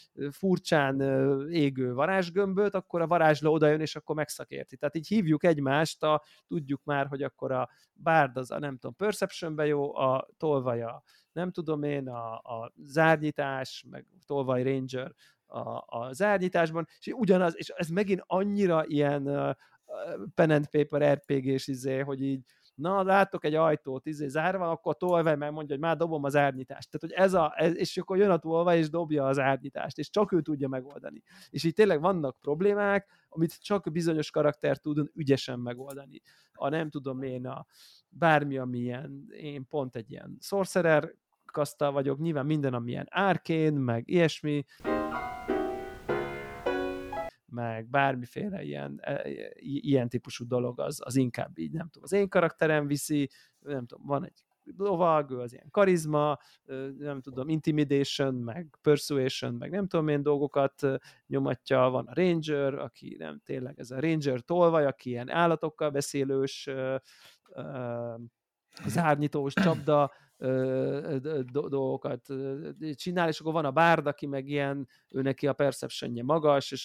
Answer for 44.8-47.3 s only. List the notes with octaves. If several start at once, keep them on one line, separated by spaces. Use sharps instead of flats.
A#3 D#4 G4 G#4 C5
F5 F#5 B5 C#6 D#6 F6
G#3 B3 D#4 E4 F#4 G4
C#2 G#3 F4 B4 F5
C#4 F#4 B4
E5 G#5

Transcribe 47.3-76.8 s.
meg bármiféle ilyen, e, ilyen típusú dolog, az, az inkább így, nem tudom, az én karakterem viszi, nem tudom, van egy lovag, az ilyen karizma, nem tudom, intimidation, meg persuasion, meg nem tudom milyen dolgokat nyomatja, van a ranger, aki nem tényleg ez a ranger tolvaj, aki ilyen állatokkal beszélős, zárnyitós csapda, dolgokat csinál, és akkor van a bárd, aki meg ilyen, ő neki a perceptionje magas, és